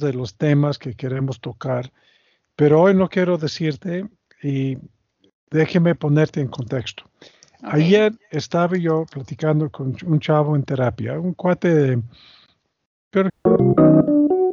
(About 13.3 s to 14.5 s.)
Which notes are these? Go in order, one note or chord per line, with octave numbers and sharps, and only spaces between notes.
F3 A3 F#4 A#4 C#5
C3 G3 F4
D#3 F#3 B3 C#4 D#4 D#5
D4
F#4